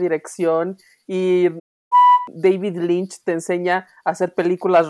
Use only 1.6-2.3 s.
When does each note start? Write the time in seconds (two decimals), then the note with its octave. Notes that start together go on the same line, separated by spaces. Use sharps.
1.92 B5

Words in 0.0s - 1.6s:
dirección y